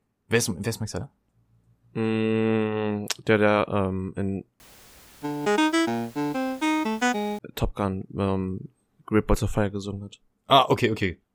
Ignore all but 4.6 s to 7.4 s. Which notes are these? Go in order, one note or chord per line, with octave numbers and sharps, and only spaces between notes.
D3
G#3
D#4
E4
A#2
D3
C4
D#4
A3
B3
G#3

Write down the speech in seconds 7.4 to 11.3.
Top Gun ähm, Great Balls of Fire gesungen hat. Ah, okay, okay.